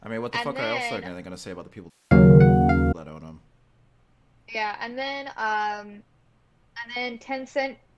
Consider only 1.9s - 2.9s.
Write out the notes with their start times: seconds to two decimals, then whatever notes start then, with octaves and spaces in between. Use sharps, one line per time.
2.11 D#2 C#3 F#3 A#3 F5
2.40 F#5
2.69 F5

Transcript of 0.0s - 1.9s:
I mean, what the And fuck else are then- they gonna say about the people